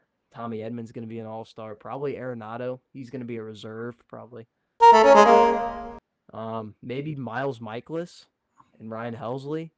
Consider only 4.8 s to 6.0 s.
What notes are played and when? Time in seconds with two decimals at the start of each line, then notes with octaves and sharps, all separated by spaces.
4.82 A#4
4.93 A3
5.04 C#4
5.15 G#3
5.26 A#3